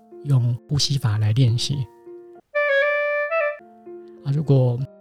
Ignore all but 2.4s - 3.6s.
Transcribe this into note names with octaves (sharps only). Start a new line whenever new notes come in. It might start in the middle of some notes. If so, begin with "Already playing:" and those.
D5
C#5
D5
E5
D5